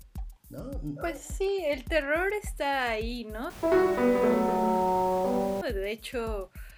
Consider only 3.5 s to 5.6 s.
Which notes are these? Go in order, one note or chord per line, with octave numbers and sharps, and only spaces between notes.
E4
G3 F#4
B3
B3
F#3 A3
A3
G3 B3